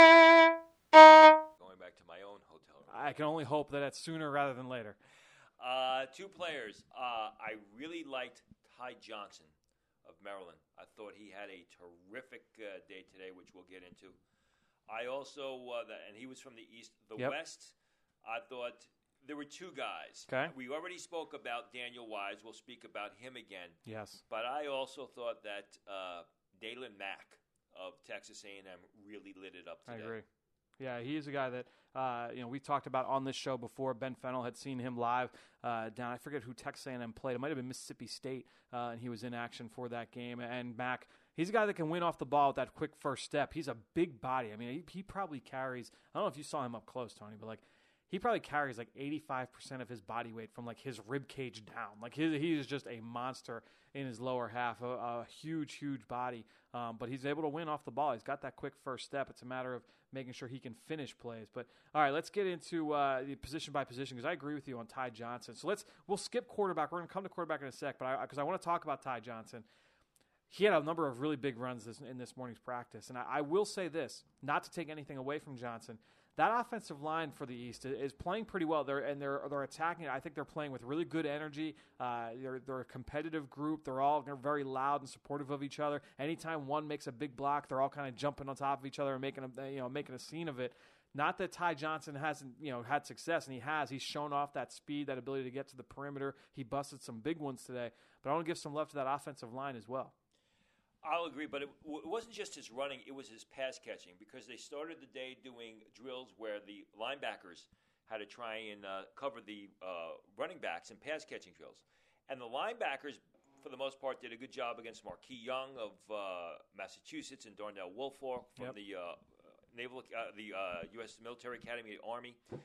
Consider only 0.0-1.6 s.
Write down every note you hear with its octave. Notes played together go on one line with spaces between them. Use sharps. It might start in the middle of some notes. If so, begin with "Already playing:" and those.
Already playing: E4
D#4